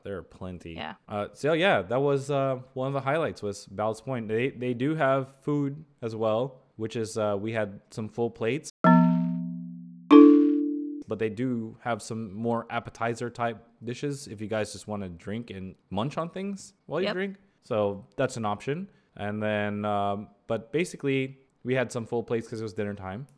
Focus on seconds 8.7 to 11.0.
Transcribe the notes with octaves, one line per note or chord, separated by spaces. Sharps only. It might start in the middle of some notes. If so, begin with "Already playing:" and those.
F3 B3
D4 E4 A4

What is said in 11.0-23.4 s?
but they do have some more appetizer type dishes if you guys just want to drink and munch on things while you Yep. drink. So that's an option. And then, um, but basically, we had some full plates because it was dinner time,